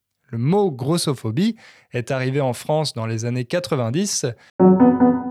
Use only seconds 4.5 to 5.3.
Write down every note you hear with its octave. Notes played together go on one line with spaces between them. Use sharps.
F#3
B3
B3